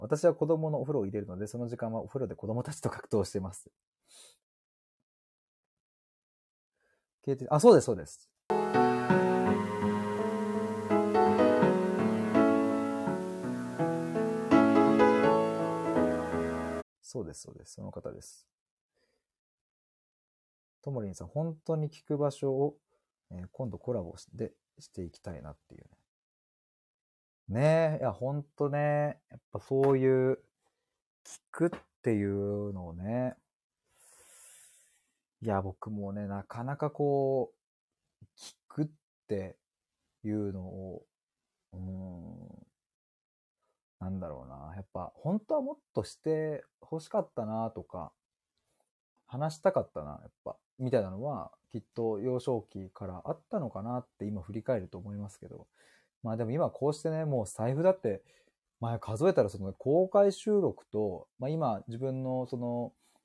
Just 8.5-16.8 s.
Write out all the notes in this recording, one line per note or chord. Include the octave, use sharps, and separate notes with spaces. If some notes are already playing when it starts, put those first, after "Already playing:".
Already playing: E3 G#3 F#4 G#4 A4
B2 F#4 A4
F#3
G#2
G#2
A3
A3
G#3 E4 G#4
F#4 A4
G#2
B3 D#4
F#3
A2
A3 C#4 E4
A3
F#3
B2
E3
A3
A2 C#4 E4
E4 G#4
A2
G#4 B4
E3 A4 C#5
E3
E4
E2 B3 D#4
E2